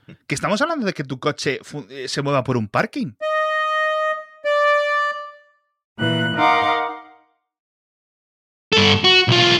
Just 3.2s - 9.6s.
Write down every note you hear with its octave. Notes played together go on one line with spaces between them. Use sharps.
D#5
D5
A#2 E3 F#6
D#4 A#4 F5 F#5 C6 D6
G2 A4
F#4
B1 F4